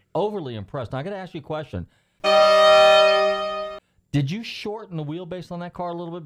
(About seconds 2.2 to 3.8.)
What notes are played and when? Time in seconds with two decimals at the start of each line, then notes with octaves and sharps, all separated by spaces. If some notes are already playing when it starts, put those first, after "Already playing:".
2.25 G3 D#5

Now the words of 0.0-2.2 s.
overly impressed. Now, I got to ask you a question.